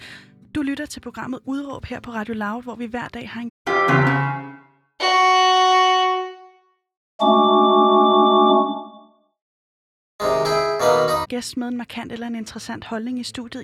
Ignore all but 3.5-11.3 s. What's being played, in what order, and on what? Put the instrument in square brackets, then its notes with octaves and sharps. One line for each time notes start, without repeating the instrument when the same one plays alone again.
[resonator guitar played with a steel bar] F2 F4 G4
E2 C#3 C4 G4
C#3
[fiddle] F#4
[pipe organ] G#3 A3 C#4 D4 F#4 D6
[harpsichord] C3 D#3 G#3
E4 G#4 G5
B2 D#3 A#3 B4 B5
D#4 B5 D#6